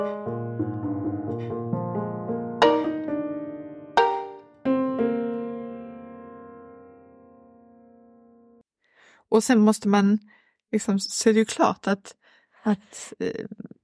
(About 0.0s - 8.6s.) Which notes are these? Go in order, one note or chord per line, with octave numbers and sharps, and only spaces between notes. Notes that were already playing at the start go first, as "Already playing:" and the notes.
Already playing: G#3 D5
A#2
G#2
G2
G#2
A#2
A#2
F3
G#3
A#3
D#4 A#4 D5
D#4
D4
G4 A#4
C4
A#3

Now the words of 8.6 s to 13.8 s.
Och sen måste man, liksom, så är det ju klart att, att eh,